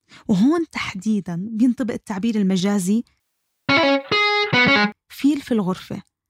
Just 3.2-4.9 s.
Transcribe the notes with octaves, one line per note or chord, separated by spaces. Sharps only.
C#4
E4
C#4
G#4
B3
C#4
G#3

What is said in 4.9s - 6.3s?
فيل في الغرفة.